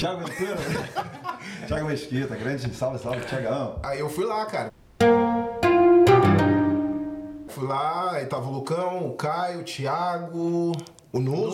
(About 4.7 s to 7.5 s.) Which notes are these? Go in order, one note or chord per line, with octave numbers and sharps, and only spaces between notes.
A#3
E4 F4
B2 G4
G2 E3
D#4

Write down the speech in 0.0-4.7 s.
Tiago Ventura? Tiago Mesquita, grande salve, salve, Tiagão. Aí eu fui lá, cara.